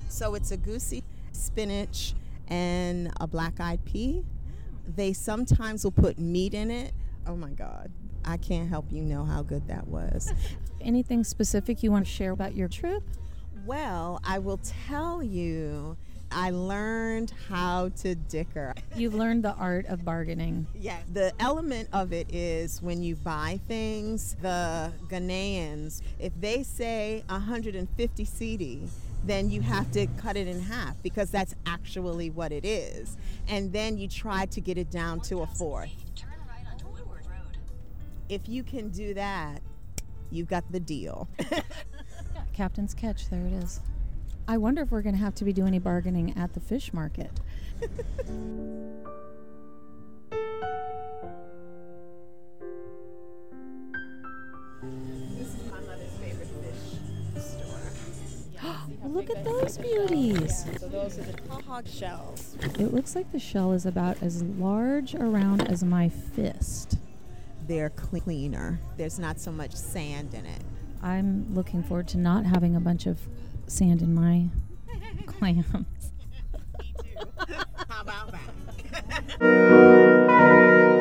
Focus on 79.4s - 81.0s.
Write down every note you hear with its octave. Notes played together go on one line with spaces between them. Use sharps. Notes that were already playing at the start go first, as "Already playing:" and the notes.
Already playing: F#3 B3 D#4 F#4 A#4
F#3 B3 D#4 F#4
B4
F#3 B3 D#4 F#4 A#4